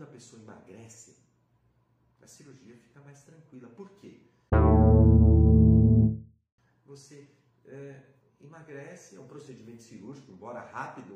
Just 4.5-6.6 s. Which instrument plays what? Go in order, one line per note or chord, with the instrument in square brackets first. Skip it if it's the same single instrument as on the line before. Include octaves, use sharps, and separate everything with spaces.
[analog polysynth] D#2 A2